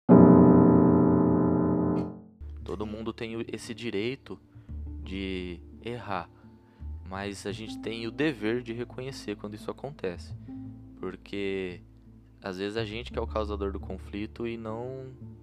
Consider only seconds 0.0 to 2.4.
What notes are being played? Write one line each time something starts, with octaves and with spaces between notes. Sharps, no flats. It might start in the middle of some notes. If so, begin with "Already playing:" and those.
F1 F#2 B2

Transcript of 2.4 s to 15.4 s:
Todo mundo tem esse direito de errar, mas a gente tem o dever de reconhecer quando isso acontece, porque às vezes a gente que é o causador do conflito e não